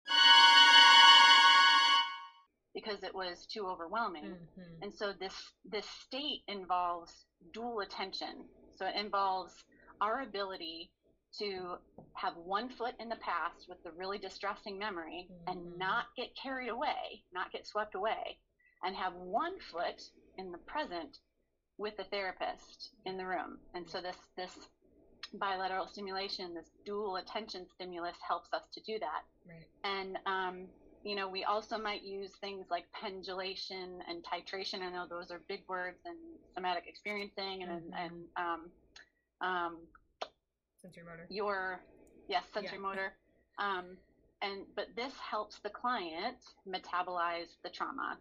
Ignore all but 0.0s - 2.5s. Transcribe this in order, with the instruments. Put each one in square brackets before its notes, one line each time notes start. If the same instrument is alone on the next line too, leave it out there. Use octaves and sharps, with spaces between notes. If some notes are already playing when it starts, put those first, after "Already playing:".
[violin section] A#5 C6 C#6 F#6 G#6